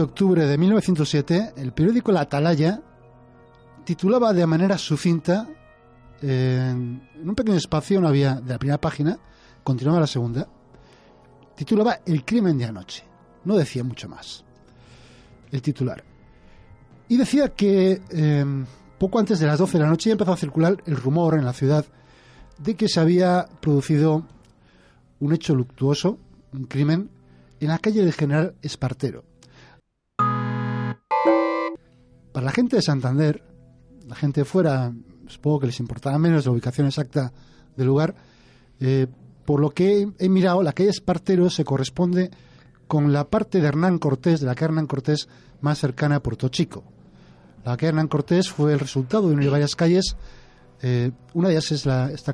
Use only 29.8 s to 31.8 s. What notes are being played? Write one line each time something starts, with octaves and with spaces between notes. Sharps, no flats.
B2 G#3 D#6
B4 C5 D5 A5
E4 C#5 G5